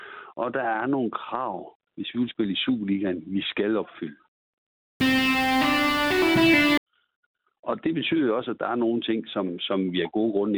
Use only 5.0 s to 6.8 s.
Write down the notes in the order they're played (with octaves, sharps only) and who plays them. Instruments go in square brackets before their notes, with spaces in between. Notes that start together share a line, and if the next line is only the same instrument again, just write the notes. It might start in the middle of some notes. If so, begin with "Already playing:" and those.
[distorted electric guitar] C4
D4
F#4
E4
E4
D4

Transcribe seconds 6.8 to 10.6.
Og det betyder også, at der er nogle ting, som, som vi af gode grunde